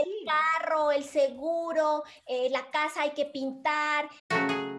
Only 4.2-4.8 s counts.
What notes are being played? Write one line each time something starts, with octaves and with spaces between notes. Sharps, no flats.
C#3 F#3 A3 F#4
G#4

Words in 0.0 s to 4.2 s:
El carro, el seguro, eh, la casa hay que pintar.